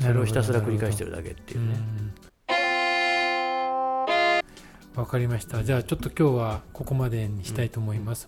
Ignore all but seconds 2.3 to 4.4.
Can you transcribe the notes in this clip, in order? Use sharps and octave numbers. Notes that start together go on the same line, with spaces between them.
C4 F4
C#4
C4
G#3 F4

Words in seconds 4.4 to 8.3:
うんわかりました。じゃあちょっと今日はここまでにしたいと思います。